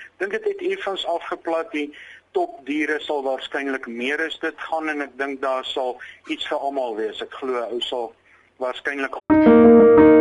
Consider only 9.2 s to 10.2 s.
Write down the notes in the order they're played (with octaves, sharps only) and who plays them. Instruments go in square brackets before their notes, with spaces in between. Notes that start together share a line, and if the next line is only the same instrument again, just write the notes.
[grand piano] D#4
A#3
A#3
A#3
D#4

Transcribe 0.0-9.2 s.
dink dit het effens afgeplat die top diere sal waarskynlik meer is dit gaan en ek dink daar sal iets vir almal wees. Ek glo ou sal waarskynlik